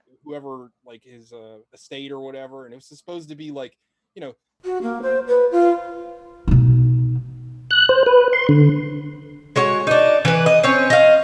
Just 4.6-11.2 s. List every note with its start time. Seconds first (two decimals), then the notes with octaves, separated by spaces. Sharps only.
4.64 F#4
4.82 A#3
5.01 C5
5.27 B4
5.51 F4
6.48 B2 D#4
7.71 F#6
7.89 C5
8.06 B4
8.33 C6
8.49 D3
9.56 G#3 F#4 C#5
9.87 D4 D#4
10.25 E3 B4
10.46 D#5
10.63 C4 C#4 C#5
10.90 D#5 F5